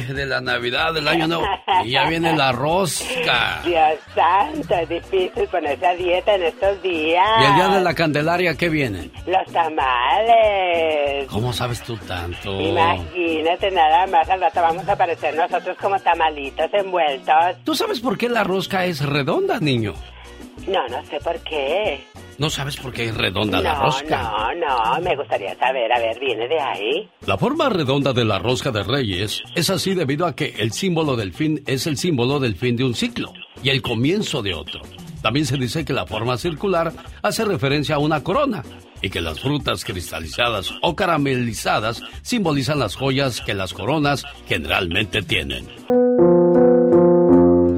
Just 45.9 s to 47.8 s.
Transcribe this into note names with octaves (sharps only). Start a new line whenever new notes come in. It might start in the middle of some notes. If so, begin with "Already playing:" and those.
Already playing: B3
F3
B3
F3
F2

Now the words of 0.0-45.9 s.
de la Navidad, del Año Nuevo. Y ya viene la rosca. Dios santo, es difícil ponerse a dieta en estos días. Y el día de la Candelaria, ¿qué vienen? Los tamales. ¿Cómo sabes tú tanto? Imagínate nada más, al rato vamos a aparecer nosotros como tamalitos envueltos. ¿Tú sabes por qué la rosca es redonda, niño? No, no sé por qué. ¿No sabes por qué es redonda la no, rosca? no, no, me gustaría saber, a ver, viene de ahí. La forma redonda de la rosca de reyes es así debido a que el símbolo del fin es el símbolo del fin de un ciclo y el comienzo de otro. También se dice que la forma circular hace referencia a una corona y que las frutas cristalizadas o caramelizadas simbolizan las joyas que las coronas generalmente tienen.